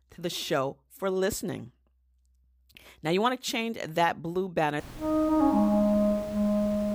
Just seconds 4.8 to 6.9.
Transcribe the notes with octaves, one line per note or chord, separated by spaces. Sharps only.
D#4
D#4
C#4
G#3
G#3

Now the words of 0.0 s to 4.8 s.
to the show for listening. Now, you want to change that blue banner,